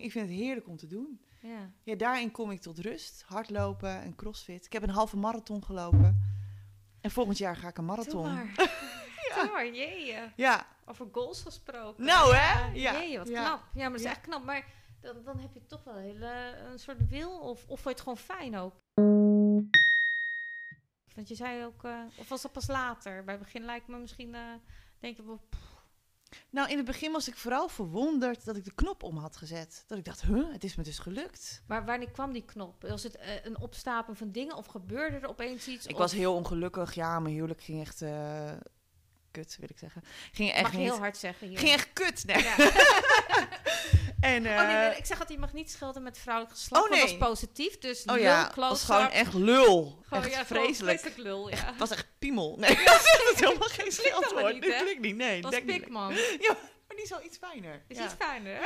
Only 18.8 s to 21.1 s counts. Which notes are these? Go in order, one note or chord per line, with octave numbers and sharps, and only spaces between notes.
G#3
A#6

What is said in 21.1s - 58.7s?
Want je zei ook... eh, of was dat pas later? Bij het begin lijkt me misschien... denk pff, nou in het begin was ik vooral verwonderd dat ik de knop om had gezet. Dat ik dacht, huh, het is me dus gelukt. Maar wanneer kwam die knop? Was het eh, een opstapeling van dingen of gebeurde er opeens iets? Ik Of- was heel ongelukkig. Ja, mijn huwelijk ging echt kut, wil ik zeggen. Ging echt Mag je niet. heel hard zeggen hier. Ging echt kut. Nee. Ja. En, eh, oh nee, nee, ik zeg dat je mag niet schelden met vrouwelijk geslacht. Oh, nee. Dat is positief. Dus oh lul, ja, was gewoon echt lul. gewoon, echt ja, vreselijk. lul, ja. Het was echt piemel. Nee, dat is helemaal geen scheldwoord. hè? klinkt niet. Nee, Dat niet. pikman. Ja, maar die is wel iets fijner. Is iets fijner, hè?